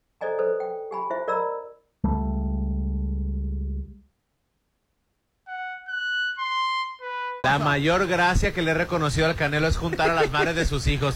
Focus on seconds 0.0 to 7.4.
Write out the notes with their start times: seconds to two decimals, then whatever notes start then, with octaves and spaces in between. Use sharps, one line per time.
0.21 A4 C5 D5 D#5 G#5 A#5
0.39 A4 B4 C5
0.60 G5
0.91 G4 G#5 B5
1.10 E4 C5 E5
1.28 A#4 D5 D#5 A#5 B5 E6
2.04 C#2 G3 A3
5.47 F#5
5.88 F#6
6.38 C6
7.01 B4